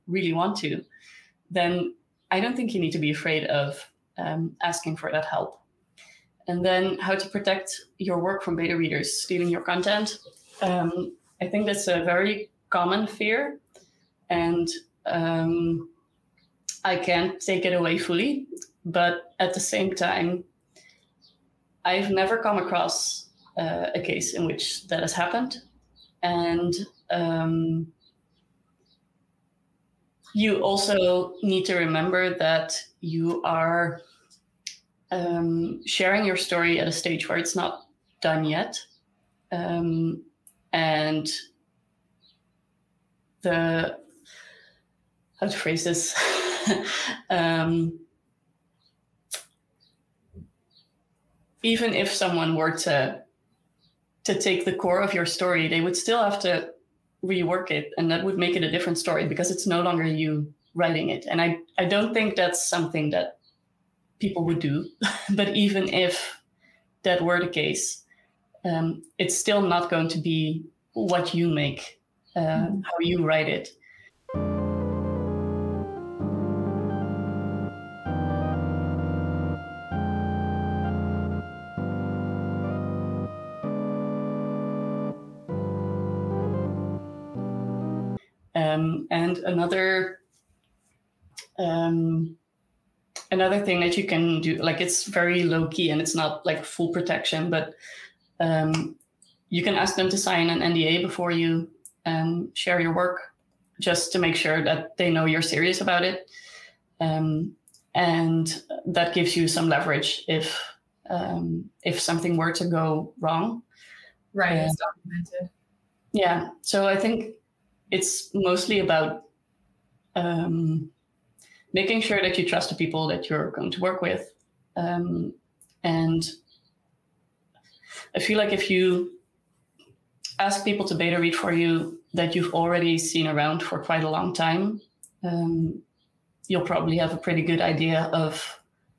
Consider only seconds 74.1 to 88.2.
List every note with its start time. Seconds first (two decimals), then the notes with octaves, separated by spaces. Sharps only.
74.29 C5
74.34 F2 D3 G#3 D4 D5
74.58 C5
74.80 B4
74.92 C5
75.04 C5
75.15 B4
75.27 G#4
75.74 G4
75.97 F4
76.19 G2 D3 F3 G#3 D4 D#4
76.32 D#4
76.43 F4
76.66 G4
76.78 G#4
76.90 G5
77.01 F5
78.05 F2 D#3 B3 D4 G5
78.30 D5
78.42 D#5
78.53 F5
78.98 F5
79.91 F2 D3 G#3 G5
80.84 F5
81.31 F5
81.77 G2 D3 F3 B3
82.64 D5
82.70 D#5
83.63 D3 G#3 B3 D4 D5
85.48 G2 D3 F3 B4
86.31 G4
86.42 G#4
86.54 C5
86.65 D4
86.77 D4
87.35 B2 G3 D4
87.68 D4
87.81 D#4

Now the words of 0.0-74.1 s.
really want to. then I don't think you need to be afraid of um, asking for that help. And then how to protect your work from beta readers stealing your content. Um, I think that's a very common fear, and um, I can't take it away fully. But at the same time, I've never come across uh, a case in which that has happened. And um, you also need to remember that you are um, sharing your story at a stage where it's not done yet. Um, and the, how to phrase this? um, even if someone were to to take the core of your story, they would still have to rework it, and that would make it a different story because it's no longer you writing it. And I I don't think that's something that people would do. but even if that were the case, um, it's still not going to be what you make, uh, mm-hmm. how you write it.